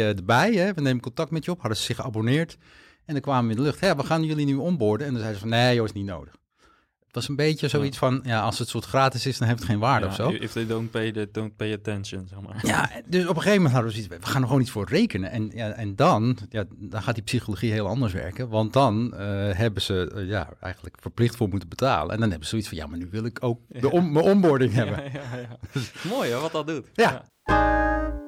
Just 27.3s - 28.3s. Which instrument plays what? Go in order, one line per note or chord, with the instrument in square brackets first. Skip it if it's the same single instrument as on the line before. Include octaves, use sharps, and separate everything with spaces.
[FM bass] A1 [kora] D4 G#4 C5 [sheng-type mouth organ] D#4 [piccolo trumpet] G#5